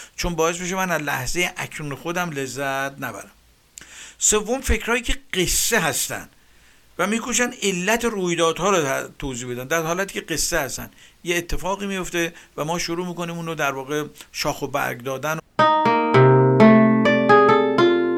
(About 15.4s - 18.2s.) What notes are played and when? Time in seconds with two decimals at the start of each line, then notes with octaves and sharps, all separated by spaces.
15.59 D#4
15.85 A#3
16.14 C3
16.60 A3
17.05 D5
17.29 G#4
17.49 A4
17.78 F4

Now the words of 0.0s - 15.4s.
چون باعث میشه من از لحظه اکنون خودم لذت نبرم. سوم فکرهایی که قصه هستن. و میکوشن علت رویدادها رو توضیح بدن. در حالتی که قصه هستن. یه اتفاقی میفته و ما شروع می‌کنیم اون رو در واقع شاخ و برگ دادن